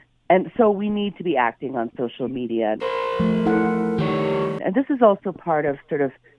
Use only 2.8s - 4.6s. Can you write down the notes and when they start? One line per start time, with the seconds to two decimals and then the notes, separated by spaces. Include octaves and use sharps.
2.81 A#4 C5
3.20 F3 A3
3.46 E4 A4 F#5
3.98 D#3 G3 C#5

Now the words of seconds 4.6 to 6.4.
And this is also part of sort of